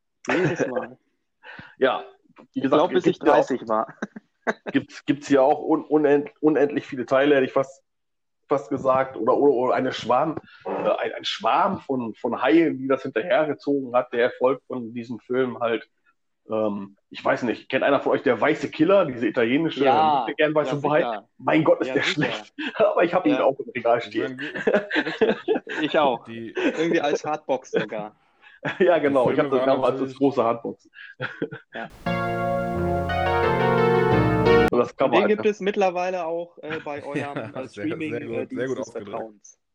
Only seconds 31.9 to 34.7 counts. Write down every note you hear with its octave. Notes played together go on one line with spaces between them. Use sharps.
A#2 F3 A#3 C#5 F5
F2 C#3 F3
D#5 F#5
A#4 C#5
C3 F3 A#3 A4 C5
F#4 A#4
A4
F#4
C2 A#2 F3 A#3 D#4 A4
F#4 A#4